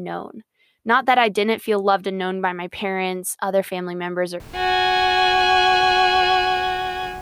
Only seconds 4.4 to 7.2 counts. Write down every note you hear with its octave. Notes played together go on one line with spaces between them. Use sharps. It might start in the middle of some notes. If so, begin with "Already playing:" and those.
F#4 G#5